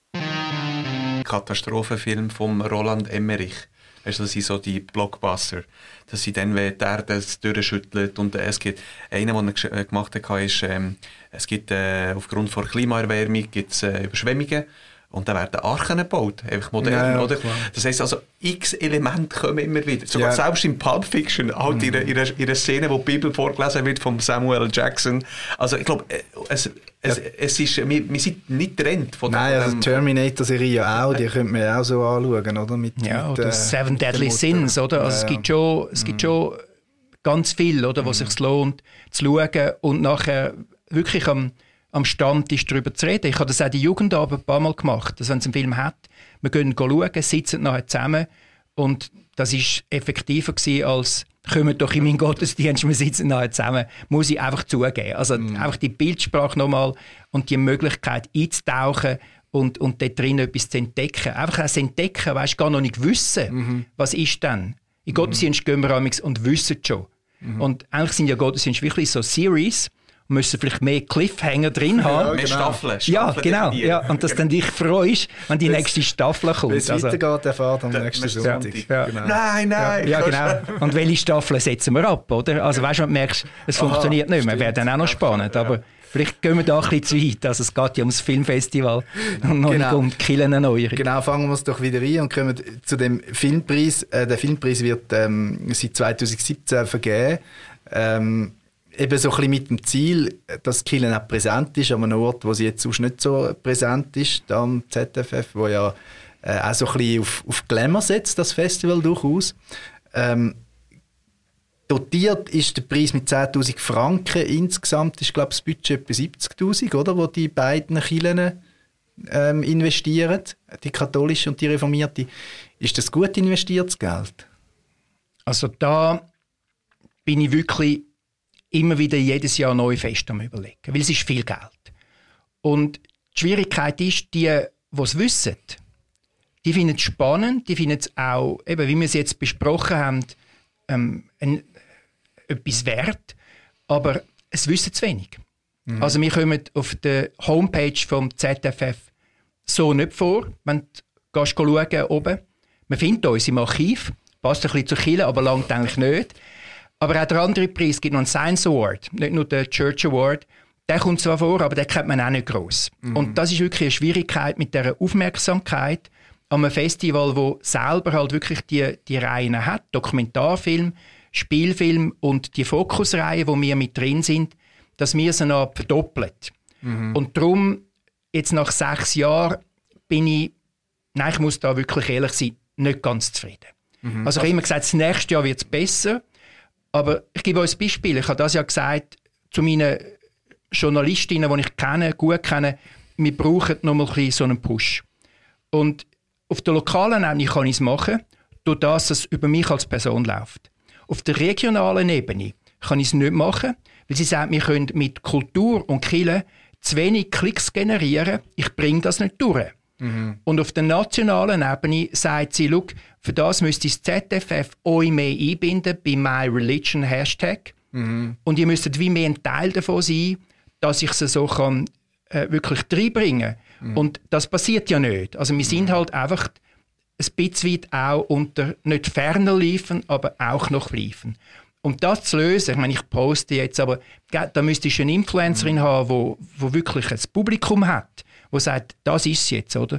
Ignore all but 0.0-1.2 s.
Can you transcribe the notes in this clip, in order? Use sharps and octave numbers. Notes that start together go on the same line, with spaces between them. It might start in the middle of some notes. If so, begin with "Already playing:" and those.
F3
D#3
D3
C3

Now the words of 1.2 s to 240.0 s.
Katastrophenfilme von Roland Emmerich. Weißt du, das sind so die Blockbuster. Dass sie dann, wenn die Erde durchschüttelt und äh, es gibt, einer, den er äh, gemacht hat, ist, ähm, es gibt, äh, aufgrund von Klimaerwärmung gibt's, äh, Überschwemmungen und dann werden Archen gebaut, einfach modern, ja, ja, oder? Klar. Das heisst also, x Elemente kommen immer wieder. Sogar ja. selbst in Pulp Fiction, halt mhm. in, einer, in einer Szene, wo die Bibel vorgelesen wird von Samuel Jackson. Also ich glaube, äh, es, es, es ist, wir, wir sind nicht getrennt von Nein, also die Terminator-Serie ja auch, die könnte man ja auch so anschauen, oder? Mit, ja, mit, oder äh, Seven Deadly Sins, oder? Also es gibt schon, es gibt mhm. schon ganz viel, oder, was mhm. sich lohnt zu schauen und nachher wirklich am am Stammtisch darüber zu reden. Ich habe das auch die Jugendabend ein paar Mal gemacht, dass wenn es einen Film hat, wir gehen schauen, sitzen nachher zusammen und das ist effektiver gewesen als kommen doch in meinen Gottesdienst, wir sitzen nachher zusammen, muss ich einfach zugeben. Also mm. einfach die Bildsprache nochmal und die Möglichkeit einzutauchen und, und dort drin etwas zu entdecken. Einfach das Entdecken, weißt gar noch nicht wissen, mhm. was ist denn. In Gottesdienst mhm. gehen wir und wissen schon. Mhm. Und eigentlich sind ja Gottesdienste wirklich so Series, müssen vielleicht mehr Cliffhanger drin haben. Ja, mehr genau. Staffeln, Staffeln. Ja, genau. Ja, und dass dann dich freust, wenn die nächste Staffel kommt. Wenn es also, weitergeht, erfahrt am nächsten Sonntag. Ja. Genau. Nein, nein. Ja, genau. Und welche Staffeln setzen wir ab, oder? Also weißt du, du merkst, es Aha, funktioniert nicht mehr. Wäre dann auch noch spannend, aber... Vielleicht gehen wir da ein bisschen zu weit. Also es geht ja ums Filmfestival und noch genau. um die Killenerneuerung. Genau, fangen wir es doch wieder rein und kommen zu dem Filmpreis. Äh, der Filmpreis wird ähm, seit 2017 vergeben. Ähm, eben so ein bisschen mit dem Ziel, dass Killen auch präsent ist, an einem Ort, wo sie jetzt sonst nicht so präsent ist, da am ZFF, wo ja äh, auch so ein bisschen auf, auf Glamour setzt, das Festival durchaus. Ähm, dotiert ist der Preis mit 10'000 Franken. Insgesamt ist, glaube ich, das Budget etwa 70'000, oder, wo die beiden Kirchen ähm, investieren, die katholische und die reformierte. Ist das gut investiertes Geld? Also da bin ich wirklich immer wieder jedes Jahr neu fest am überlegen, weil es ist viel Geld. Und die Schwierigkeit ist, die, die es wissen, die finden es spannend, die finden es auch, eben, wie wir es jetzt besprochen haben, ähm, ein, etwas wert, aber es wissen zu wenig. Mhm. Also wir kommen auf der Homepage vom ZFF so nicht vor. Wenn du schauen oben. Man findet uns im Archiv, passt ein bisschen zur Kille, aber langt eigentlich nicht. Aber auch der andere Preis gibt noch einen Science Award, nicht nur den Church Award. Der kommt zwar vor, aber den kennt man auch nicht gross. Mhm. Und das ist wirklich eine Schwierigkeit mit der Aufmerksamkeit an einem Festival, wo selber halt wirklich die, die Reihen hat, Dokumentarfilm, Spielfilm und die Fokusreihe, wo wir mit drin sind, dass wir sie noch verdoppelt. Mhm. Und darum, jetzt nach sechs Jahren, bin ich, nein, ich muss da wirklich ehrlich sein, nicht ganz zufrieden. Mhm. Also ich habe immer gesagt, das nächste Jahr wird es besser. Aber ich gebe euch ein Beispiel. Ich habe das ja gesagt zu meinen Journalistinnen, die ich kenne, gut kenne, wir brauchen noch mal ein so einen Push. Und auf der lokalen Ebene kann ich es machen, durch das, es über mich als Person läuft. Auf der regionalen Ebene kann ich es nicht machen, weil sie sagen, wir können mit Kultur und Kille zu wenig Klicks generieren, ich bringe das nicht durch. Mhm. Und auf der nationalen Ebene sagt sie, look, für das müsste das ZFF euch mehr einbinden bei MyReligion Hashtag. Mhm. Und ihr müsstet wie mehr ein Teil davon sein, dass ich sie so kann, äh, wirklich reinbringen kann. Mhm. Und das passiert ja nicht. Also wir sind halt einfach ein bisschen weit auch unter, nicht ferner liefen, aber auch noch liefen. Um das zu lösen, ich meine, ich poste jetzt, aber da müsstest du eine Influencerin haben, wo, wo wirklich ein Publikum hat, wo sagt, das ist es jetzt, oder?